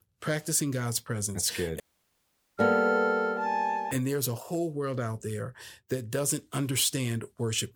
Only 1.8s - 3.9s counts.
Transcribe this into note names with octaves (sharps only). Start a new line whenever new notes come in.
G3 A#3 B3 A4 F6
G#5 A5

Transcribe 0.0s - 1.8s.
practicing God's presence. That's good.